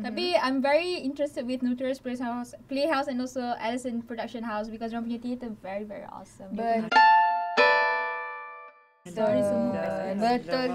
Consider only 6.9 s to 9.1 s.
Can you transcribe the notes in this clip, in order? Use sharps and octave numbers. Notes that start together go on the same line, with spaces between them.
F5 A5
B4 D5 E5 A5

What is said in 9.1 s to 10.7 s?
story semua Betul.